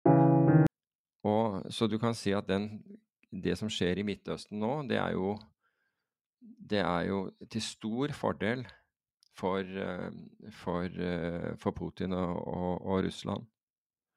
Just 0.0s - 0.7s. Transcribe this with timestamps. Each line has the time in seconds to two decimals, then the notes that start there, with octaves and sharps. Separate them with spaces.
0.05 C#3 E3
0.48 D#3